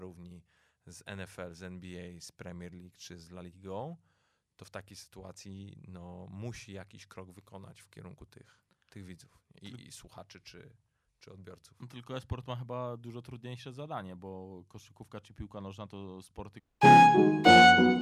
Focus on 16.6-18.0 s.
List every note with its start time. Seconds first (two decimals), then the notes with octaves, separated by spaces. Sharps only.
16.82 C#3 F3 G#3 B3 G#5
17.14 D#3 G#3 D#4 F#4
17.45 F#2 F3 A#3 C#4 F#5
17.78 F#3 B3 F#4